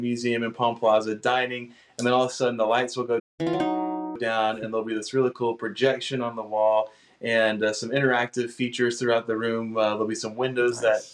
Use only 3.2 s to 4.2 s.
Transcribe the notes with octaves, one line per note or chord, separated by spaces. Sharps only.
E3
F4
F#3
D#4